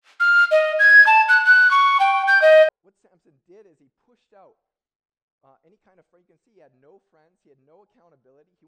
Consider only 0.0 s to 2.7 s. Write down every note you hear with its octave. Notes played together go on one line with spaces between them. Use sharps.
F6
D#5
G#6
A5
F#6
F#6
C#6
G5
G6
D#5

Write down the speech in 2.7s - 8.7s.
what Samson did is he pushed out uh, any kind of frequency. He had no friends, he had no accountability. He